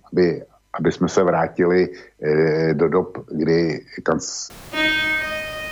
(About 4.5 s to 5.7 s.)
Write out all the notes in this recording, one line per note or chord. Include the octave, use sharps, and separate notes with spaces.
D#4
D#5